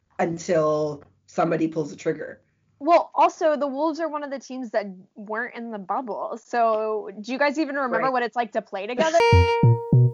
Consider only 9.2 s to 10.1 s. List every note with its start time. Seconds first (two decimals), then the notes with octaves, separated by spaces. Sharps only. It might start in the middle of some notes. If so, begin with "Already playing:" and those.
Already playing: A#4
9.33 F2
9.63 A#2
9.93 B2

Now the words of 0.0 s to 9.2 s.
until somebody pulls the trigger. Well, also the Wolves are one of the teams that weren't in the bubble. So, do you guys even remember Right. what it's like to play together?